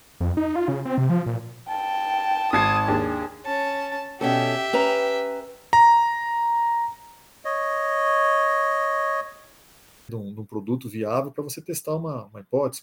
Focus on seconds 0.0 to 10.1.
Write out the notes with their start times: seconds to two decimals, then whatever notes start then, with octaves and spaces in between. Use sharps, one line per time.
0.20 F2
0.37 D#4
0.56 F4
0.68 C#3
0.85 C4
0.98 C3
1.10 F3
1.26 A#2
1.69 G5 A5
2.53 G#1 A5 D#6 G#6 C7
2.88 D#2 D4 G#4
3.45 C#4 A5
4.21 B2 C#4 G4 A4 E5
4.73 C#4 B4 A#5
5.73 A#5
7.45 C#5 D#5